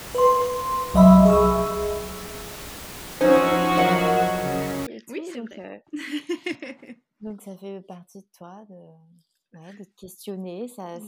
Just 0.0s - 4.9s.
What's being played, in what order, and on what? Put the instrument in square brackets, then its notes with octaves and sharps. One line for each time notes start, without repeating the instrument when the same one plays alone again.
[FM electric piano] B4 C6
C2 F#3 D#5 E5 B5 E6
G#4 C#6 E6
[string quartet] F3 F#4 C#6 [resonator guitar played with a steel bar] C#4 D#4 [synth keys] C5 E6
[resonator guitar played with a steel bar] F#3 A#4 F#5 [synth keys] D#5
[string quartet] C#3